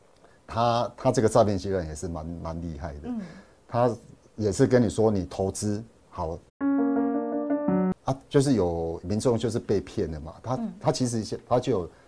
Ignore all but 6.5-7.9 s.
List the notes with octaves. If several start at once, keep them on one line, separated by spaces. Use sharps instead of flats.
C#4
A#3
A#3
D4
D4
D4
F#3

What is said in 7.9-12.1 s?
啊，就是有民众就是被骗的嘛，他他其实先他就有